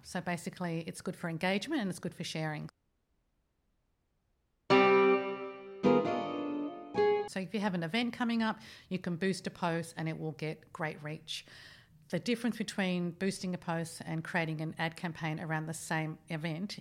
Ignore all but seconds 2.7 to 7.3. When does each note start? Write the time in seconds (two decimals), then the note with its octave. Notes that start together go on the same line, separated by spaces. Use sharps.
4.70 G3 C4 G4
5.83 D#3 B3 F4 G#4 A#4 C5
6.05 D4 F4 A4 C#5 D#5
6.94 G#4 C#5 G#5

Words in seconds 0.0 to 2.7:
So basically, it's good for engagement and it's good for sharing.